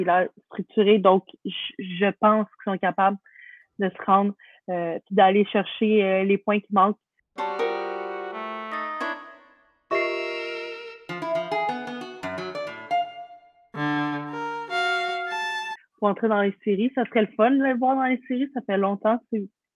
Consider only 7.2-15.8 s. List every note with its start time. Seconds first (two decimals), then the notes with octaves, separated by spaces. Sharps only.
7.38 G3 F#4 C5 C#5 A5
7.59 F4 A#4 C5 G5 D#6
8.33 A3
8.72 D#4 A6 A#6
9.01 D4 E4 C5 C#5 G#6
9.91 F4 G4 A#4 D#5 E5 C#6 E6 C7
11.09 F3
11.22 E4
11.35 F3
11.51 G#4
11.69 B3
11.87 B3
12.01 F#4
12.23 F#2
12.38 F#3
12.55 D5
12.67 A2
12.91 F5
13.76 D3
14.30 A#4
14.71 F#4 F5
15.28 A5